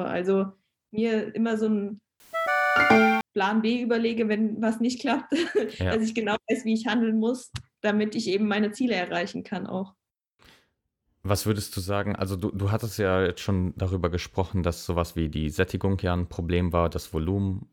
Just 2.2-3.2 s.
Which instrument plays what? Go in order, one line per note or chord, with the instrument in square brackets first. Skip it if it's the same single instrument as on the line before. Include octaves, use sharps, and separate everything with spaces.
[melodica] E5
D5 F#5
[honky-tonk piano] F6 C7
A3 G5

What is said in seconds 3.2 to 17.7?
Plan B überlege, wenn was nicht klappt, ja. dass ich genau weiß, wie ich handeln muss, damit ich eben meine Ziele erreichen kann auch. Was würdest du sagen? Also du, du hattest ja jetzt schon darüber gesprochen, dass sowas wie die Sättigung ja ein Problem war, das Volumen.